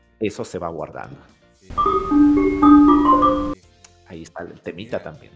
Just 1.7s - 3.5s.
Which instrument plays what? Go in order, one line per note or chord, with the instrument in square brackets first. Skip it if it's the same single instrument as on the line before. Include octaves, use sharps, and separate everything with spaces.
[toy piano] D6
G4 D#6
D4
G4
D4 D#6
F4 D6
C6
C5
D6